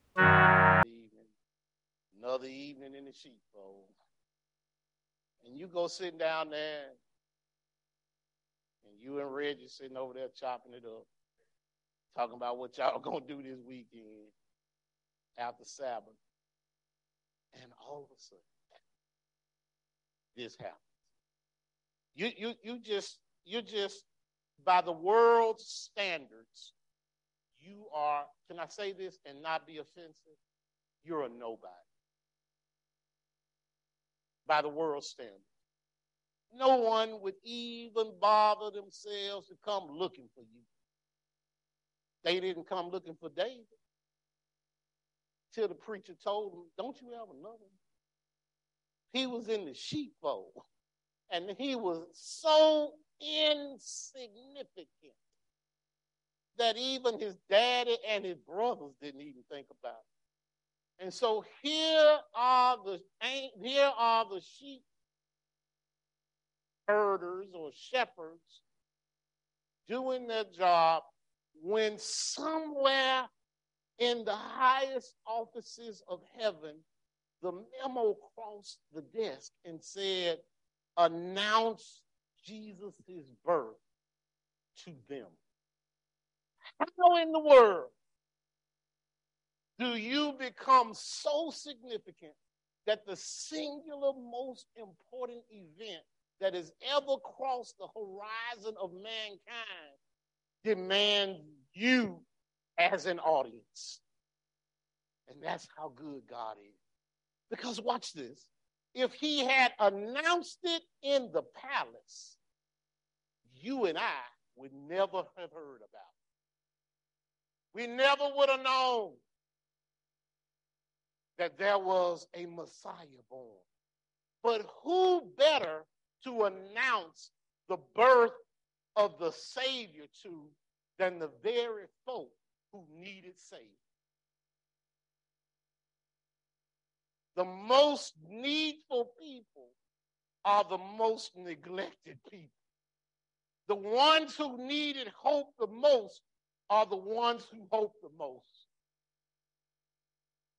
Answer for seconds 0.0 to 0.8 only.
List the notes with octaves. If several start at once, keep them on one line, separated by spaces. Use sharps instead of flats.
F#2 D#3 F#3 F#4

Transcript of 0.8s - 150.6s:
evening. Another evening in the sheepfold. And you go sitting down there, and you and Reggie sitting over there chopping it up, talking about what y'all to do this weekend after Sabbath. And all of a sudden, this happens. You, you, you just, you just, by the world's standards, you are, can I say this and not be offensive? You're a nobody. By the world's standard. No one would even bother themselves to come looking for you. They didn't come looking for David till the preacher told him, Don't you have another one? He was in the sheepfold, and he was so insignificant that even his daddy and his brothers didn't even think about it. And so here are the here are the sheep herders or shepherds doing their job when somewhere in the highest offices of heaven, the memo crossed the desk and said, announce Jesus' birth to them. How in the world do you become so significant that the singular most important event that has ever crossed the horizon of mankind demands you as an audience. And that's how good God is. Because watch this. If he had announced it in the palace, you and I would never have heard about it. We never would have known that there was a Messiah born. But who better to announce the birth of the Savior to than the very folk who needed saving? the most needful people are the most neglected people. The ones who needed hope the most are the ones who hope the most.